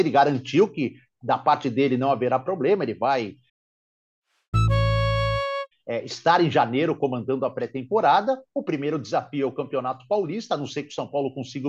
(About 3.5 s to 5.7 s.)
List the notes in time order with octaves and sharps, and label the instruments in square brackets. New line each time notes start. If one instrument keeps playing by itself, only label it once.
[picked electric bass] A1 [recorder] E6
[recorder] C#5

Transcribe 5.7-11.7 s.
é, estar em janeiro comandando a pré-temporada. O primeiro desafio é o Campeonato Paulista, a não ser que o São Paulo consiga